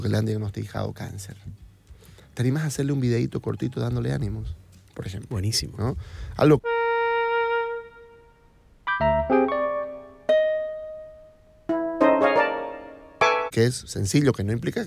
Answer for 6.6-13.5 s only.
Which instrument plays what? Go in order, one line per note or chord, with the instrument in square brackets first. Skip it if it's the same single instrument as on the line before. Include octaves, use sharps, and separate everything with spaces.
[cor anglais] A#4
[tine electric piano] B5 D6 G6
D2 E5 A#5
C4 G4 G#4 G5
D5 C#6
[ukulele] D#5
[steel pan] E4
C#4 D#4 A4 C5 D#5
G#4 C#5 D#5 F5
A#4 D5 A5
A4 B4 E5 G#5 C#6 D6